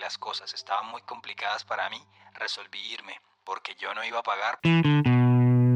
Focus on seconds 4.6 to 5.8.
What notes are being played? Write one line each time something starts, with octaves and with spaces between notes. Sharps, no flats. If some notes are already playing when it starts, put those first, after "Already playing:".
E3
D3
B2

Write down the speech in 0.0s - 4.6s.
las cosas estaban muy complicadas para mí, resolví irme, porque yo no iba a pagar